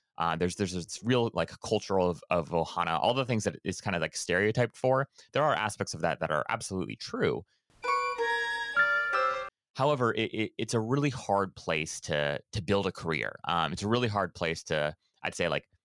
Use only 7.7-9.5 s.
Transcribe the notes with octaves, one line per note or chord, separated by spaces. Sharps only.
B4 C#6 D7
A#4 A#5 G#6
D5 F6 A6
G4 C5 C#5 E6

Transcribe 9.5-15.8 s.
However, it, it, it's a really hard place to to build a career. Um, it's a really hard place to, I'd say, like